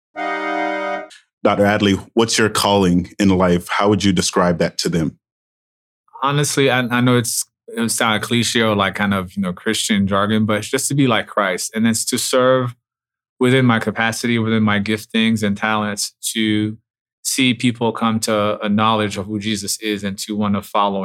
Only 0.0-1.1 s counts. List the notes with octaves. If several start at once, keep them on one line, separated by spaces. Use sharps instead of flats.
G3 D#4 D#5 F5 F#5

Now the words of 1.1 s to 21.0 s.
Dr. Adely, what's your calling in life? How would you describe that to them? Honestly, I, I know it's it would sound cliche or like kind of you know Christian jargon, but just to be like Christ, and it's to serve within my capacity, within my giftings and talents, to see people come to a knowledge of who Jesus is and to want to follow